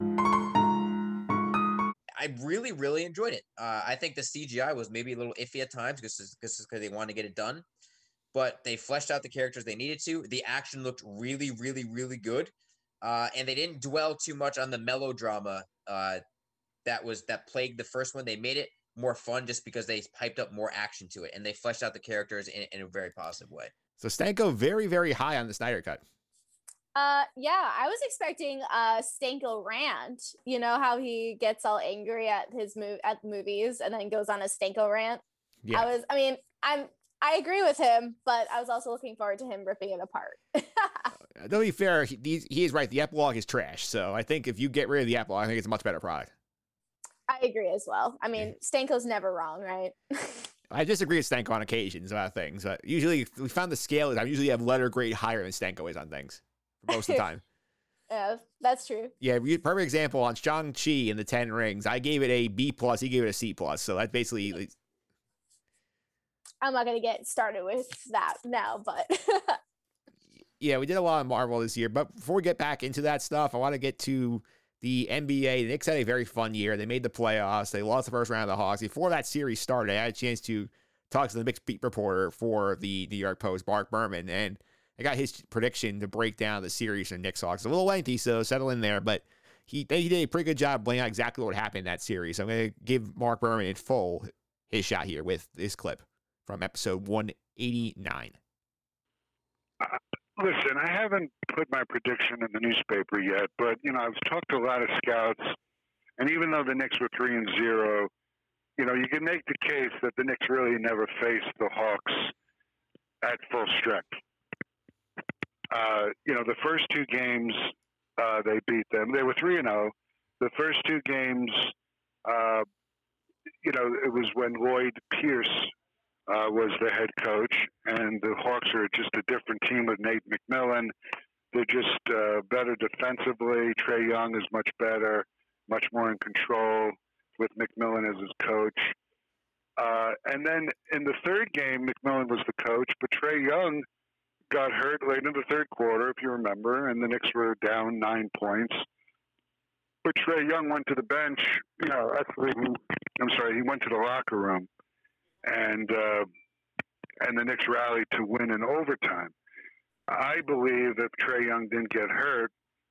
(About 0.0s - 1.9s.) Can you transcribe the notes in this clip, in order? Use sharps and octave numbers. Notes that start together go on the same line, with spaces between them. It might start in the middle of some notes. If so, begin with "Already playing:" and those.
Already playing: G#2 F3
C6
C#6
C6
G#2 F3 A#5
G#2 F3 C#6
D#6
C#6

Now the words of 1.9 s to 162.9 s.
I really, really enjoyed it. Uh, I think the CGI was maybe a little iffy at times because because they wanted to get it done, but they fleshed out the characters they needed to. The action looked really, really, really good, uh, and they didn't dwell too much on the melodrama uh, that was that plagued the first one. They made it more fun just because they piped up more action to it, and they fleshed out the characters in, in a very positive way. So Stanko very, very high on the Snyder Cut. Uh yeah, I was expecting a Stanko rant. You know how he gets all angry at his move at movies and then goes on a Stanko rant. Yeah. I was I mean, I'm I agree with him, but I was also looking forward to him ripping it apart. Uh, To be fair, he, he's- he is right. The epilogue is trash. So I think if you get rid of the epilogue, I think it's a much better product. I agree as well. I mean, Stanko's never wrong, right? I disagree with Stanko on occasions about things, but usually we found the scale is I usually have letter grade higher than Stanko is on things most of the time. yeah, that's true. Yeah, perfect example on Shang Chi and the Ten Rings. I gave it a B plus. He gave it a C plus. So that's basically I'm not gonna get started with that now, but yeah. We did a lot of Marvel this year, but before we get back into that stuff, I want to get to the NBA. The Knicks had a very fun year. They made the playoffs. They lost the first round of the Hawks. Before that series started, I had a chance to talk to the mixed beat reporter for the New York Post, Mark Berman, and I got his prediction to break down the series from Knicks Hawks. A little lengthy, so settle in there, but he, he did a pretty good job laying out exactly what happened in that series. I'm going to give Mark Berman in full his shot here with this clip from episode 189. Listen, I haven't put my prediction in the newspaper yet, but you know I've talked to a lot of scouts, and even though the Knicks were three and zero, you know you can make the case that the Knicks really never faced the Hawks at full strength. Uh, you know, the first two games uh, they beat them. They were three and zero. The first two games, uh, you know, it was when Lloyd Pierce uh, was the head coach, and the Hawks are just a different team with Nate McMillan. They're just uh, better defensively. Trae Young is much better, much more in control with McMillan as his coach. Uh, and then in the third game, McMillan was the coach, but Trae Young got hurt late in the third quarter, if you remember, and the Knicks were down nine points. But Trae Young went to the bench. You know, actually, I'm sorry, he went to the locker room, and uh, and the Knicks rallied to win in overtime. I believe if Trae Young didn't get hurt,